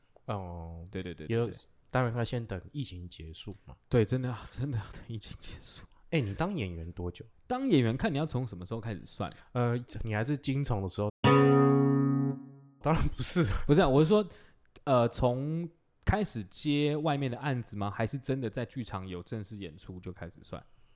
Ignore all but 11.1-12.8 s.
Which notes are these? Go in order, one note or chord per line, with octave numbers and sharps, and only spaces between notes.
C#3 B3